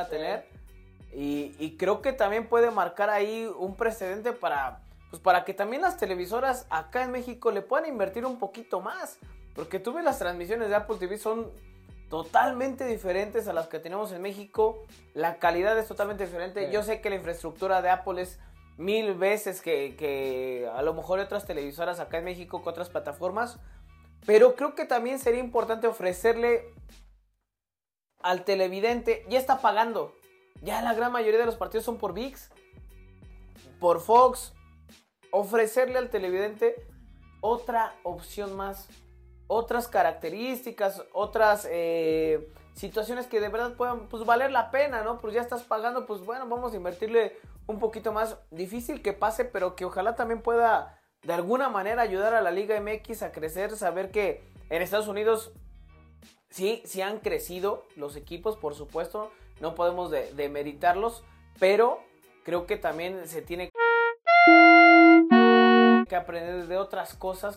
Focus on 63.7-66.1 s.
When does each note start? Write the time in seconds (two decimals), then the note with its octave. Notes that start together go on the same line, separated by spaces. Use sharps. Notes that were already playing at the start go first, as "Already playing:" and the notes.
63.78 A#4
64.28 F5
64.47 E4
65.31 A#3 F#4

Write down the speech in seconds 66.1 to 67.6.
que aprender de otras cosas